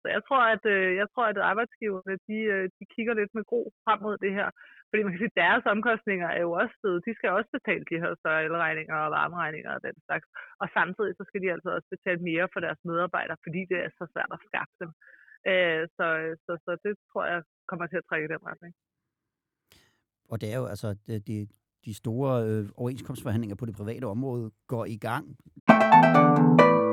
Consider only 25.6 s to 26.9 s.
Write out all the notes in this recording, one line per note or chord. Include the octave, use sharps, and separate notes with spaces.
A3 E5 G5
E5 G5
E2 F#5 A5
E5 G5
D3 D5 F#5
E2
A2 B4 D5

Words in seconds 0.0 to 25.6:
Så jeg tror, at, øh, jeg tror, at arbejdsgiverne de, øh, de kigger lidt med gro frem mod det her. Fordi man kan sige, at deres omkostninger er jo også stedet. De skal også betale de her større elregninger og varmeregninger og den slags. Og samtidig så skal de altså også betale mere for deres medarbejdere, fordi det er så svært at skaffe dem. Øh, så, så, så det tror jeg kommer til at trække i den retning. Og det er jo altså, det, det, de store øh, overenskomstforhandlinger på det private område går i gang,